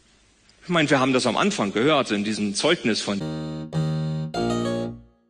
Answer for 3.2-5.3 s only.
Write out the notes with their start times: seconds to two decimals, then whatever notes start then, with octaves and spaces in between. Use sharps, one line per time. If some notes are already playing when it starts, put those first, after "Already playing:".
Already playing: D#2 D#3
3.73 D#2 D#3
4.34 A#1 A#2 F5
4.50 D#5
4.65 C#5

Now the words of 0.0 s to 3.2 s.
Ich meine, wir haben das am Anfang gehört in diesem Zeugnis von